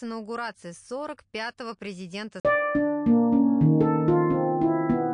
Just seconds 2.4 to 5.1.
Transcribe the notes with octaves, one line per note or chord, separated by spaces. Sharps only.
D5
D4
A#3
C#4
D#3
A4
F4
C4
E4
B3